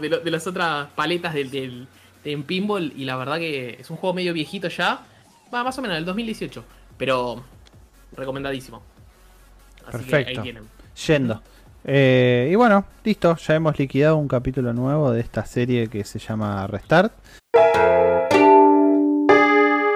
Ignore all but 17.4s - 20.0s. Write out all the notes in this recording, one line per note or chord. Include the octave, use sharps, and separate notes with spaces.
A#4 E5 G#5
F2
D4 G4
G#4 D5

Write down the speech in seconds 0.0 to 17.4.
de, lo- de las otras paletas del, del, del pinball. Y la verdad que es un juego medio viejito ya. Va, más o menos, del 2018. Pero recomendadísimo. Así que Perfecto. ahí tienen. Yendo. Eh, y bueno, listo. Ya hemos liquidado un capítulo nuevo de esta serie que se llama Restart.